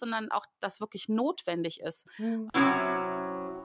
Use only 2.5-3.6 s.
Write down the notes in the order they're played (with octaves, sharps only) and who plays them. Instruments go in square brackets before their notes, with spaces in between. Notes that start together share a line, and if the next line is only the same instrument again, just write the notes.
[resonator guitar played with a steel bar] C3 E3 F#3 C#4 E4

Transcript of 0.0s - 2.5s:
sondern auch das wirklich notwendig ist, mhm.